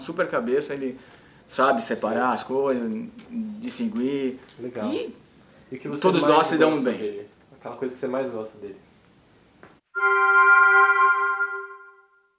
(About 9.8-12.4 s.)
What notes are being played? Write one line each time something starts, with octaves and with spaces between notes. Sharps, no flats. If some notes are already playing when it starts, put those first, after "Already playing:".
G4 C6 F6